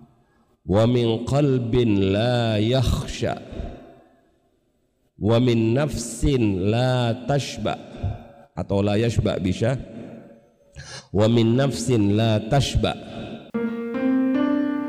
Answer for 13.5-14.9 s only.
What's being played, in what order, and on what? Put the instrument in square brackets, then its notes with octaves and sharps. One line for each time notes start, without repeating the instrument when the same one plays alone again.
[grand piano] A#3
C4
D4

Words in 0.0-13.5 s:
wa min qalbin la yakhsha wa min nafsin la tashba atau la yashba bisa. Wa min nafsin la tashba.